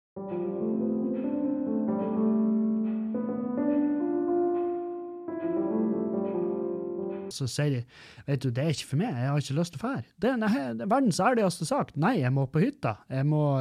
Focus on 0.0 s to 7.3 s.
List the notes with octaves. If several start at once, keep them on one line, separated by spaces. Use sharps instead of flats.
G3
F3
G3
A3
C4
B3
C4
D4
C4
A3
G3
A3
A3
B3
B3
D4
F4
F4
F4
E4
F3
G3
A3
A3
G3
F3
G3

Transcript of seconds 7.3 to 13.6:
så sier de vet du, det er ikke for meg, jeg har ikke lyst til å fære. Det, er verdens ærligste sak. Nei, jeg må på hytta. Jeg må,